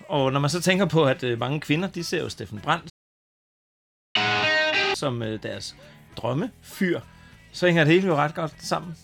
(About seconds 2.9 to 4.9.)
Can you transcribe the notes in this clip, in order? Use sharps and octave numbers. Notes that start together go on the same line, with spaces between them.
G#3 F#5
D#4
G4 G#4